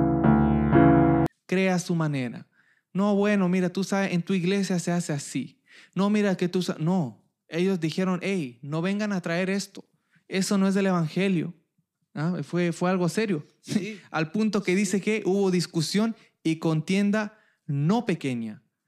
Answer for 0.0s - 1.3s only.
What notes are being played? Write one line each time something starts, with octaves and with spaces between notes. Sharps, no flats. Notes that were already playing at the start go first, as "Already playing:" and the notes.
Already playing: D2 C#3 E3
D2
C#3 E3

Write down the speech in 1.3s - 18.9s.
crea a su manera. No, bueno, mira, tú sabes, en tu iglesia se hace así. No, mira que tú... sa-". No, ellos dijeron, hey, no vengan a traer esto. Eso no es del Evangelio. Ah, Fue, fue algo serio. Sí. Al punto que dice que hubo discusión y contienda no pequeña.